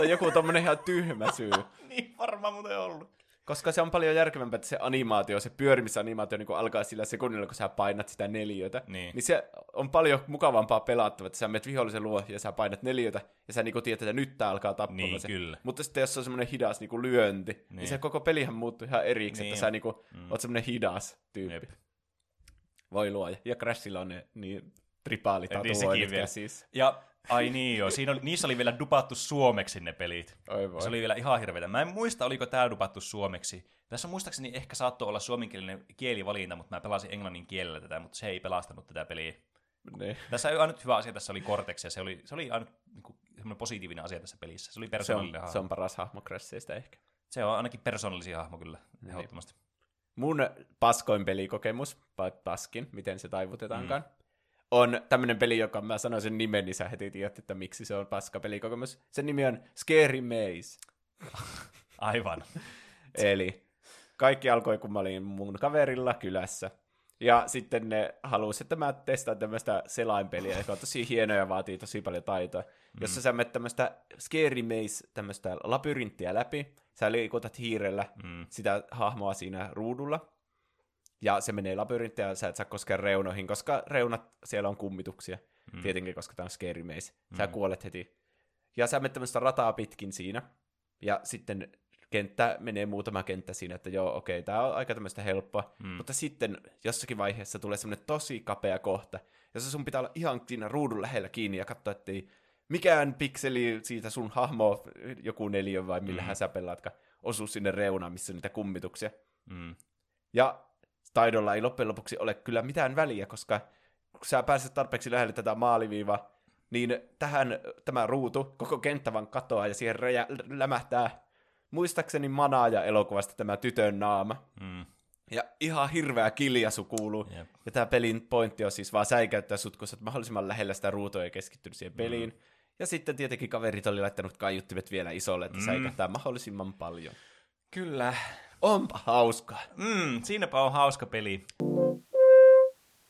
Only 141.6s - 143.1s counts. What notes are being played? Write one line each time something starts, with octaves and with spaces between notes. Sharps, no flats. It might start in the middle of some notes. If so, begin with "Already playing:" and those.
Already playing: D3 F3 B3
C5
C5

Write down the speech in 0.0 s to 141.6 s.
tai joku tommonen ihan tyhmä syy. niin varmaan muuten ollut. Koska se on paljon järkevämpää, että se animaatio, se pyörimisanimaatio niin alkaa sillä sekunnilla, kun sä painat sitä neliötä. Niin. niin se on paljon mukavampaa pelattavaa, että sä menet vihollisen luo ja sä painat neliötä, ja sä niin tiedät, että nyt tää alkaa tappamaan Niin, se. kyllä. Mutta sitten jos se on semmoinen hidas niin lyönti, niin. niin Niin. se koko pelihän muuttuu ihan eriksi, Niin. että sä niin kuin, mm. oot semmoinen hidas tyyppi. Jep. Voi luoja. Ja Crashilla on ne niin tripaalit vielä. siis. Ja ai niin joo, Siinä oli, niissä oli vielä dupattu suomeksi ne pelit. Oi voi. Se oli vielä ihan hirveätä. Mä en muista, oliko tämä dupattu suomeksi. Tässä muistaakseni ehkä saattoi olla suomenkielinen kielivalinta, mutta mä pelasin englannin kielellä tätä, mutta se ei pelastanut tätä peliä. Niin. Tässä ei ainut hyvä asia tässä oli Cortex, ja se oli, se oli ainut niin kuin, positiivinen asia tässä pelissä. Se oli Se, persoonallinen on, hahmo. se on paras hahmo Crashista ehkä. se on ainakin persoonallisia hahmo kyllä, ehdottomasti. mun paskoin pelikokemus, paskin, miten se taivutetaankaan, mm. On tämmöinen peli, joka mä sanoin sen nimen, niin sä heti tiedät, että miksi se on paska pelikokemus. Sen nimi on Scary Maze. Aivan. Eli kaikki alkoi, kun mä olin mun kaverilla kylässä. Ja sitten ne halusi, että mä testaan tämmöistä selainpeliä, joka on tosi hieno ja vaatii tosi paljon taitoa. Mm. Jossa sä menet tämmöistä Scary Maze, tämmöistä labyrinttiä läpi. Sä liikutat hiirellä mm. sitä hahmoa siinä ruudulla. Ja se menee labyrinttiä ja sä et saa koskea reunoihin, koska reunat, siellä on kummituksia. Mm. Tietenkin, koska tämä on Scary Maze. Sä mm. kuolet heti. Ja sä menet tämmöistä rataa pitkin siinä. Ja sitten kenttä menee muutama kenttä siinä, että joo, okei, tää on aika tämmöistä helppoa. Mm. Mutta sitten jossakin vaiheessa tulee semmoinen tosi kapea kohta, jossa sun pitää olla ihan siinä ruudun lähellä kiinni ja katsoa, ettei mikään pikseli siitä sun hahmo, joku neliö vai millähän mm. sä pelaatkaan, osu sinne reunaan, missä on niitä kummituksia. Mm. Ja taidolla ei loppujen lopuksi ole kyllä mitään väliä, koska kun sä pääset tarpeeksi lähelle tätä maaliviivaa, niin tähän tämä ruutu, koko kenttä vaan katoaa ja siihen räjä, lämähtää muistaakseni manaaja elokuvasta tämä tytön naama. Mm. Ja ihan hirveä kiljasu kuuluu. Jep. Ja tämä pelin pointti on siis vaan säikäyttää sut, kun sä oot mahdollisimman lähellä sitä ruutua ja keskittynyt siihen peliin. Mm. Ja sitten tietenkin kaverit oli laittanut kaiuttimet vielä isolle, että mm. säikäyttää mahdollisimman paljon. Kyllä. Onpa hauskaa. Mm, siinäpä on hauska peli.